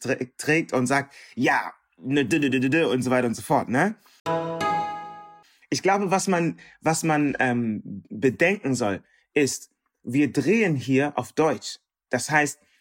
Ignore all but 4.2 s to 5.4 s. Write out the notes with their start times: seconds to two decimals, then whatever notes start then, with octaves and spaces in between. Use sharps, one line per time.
4.26 E3
4.61 G#4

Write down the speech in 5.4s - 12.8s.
Ich glaube, was man, was man ähm, bedenken soll, ist, wir drehen hier auf Deutsch. Das heißt,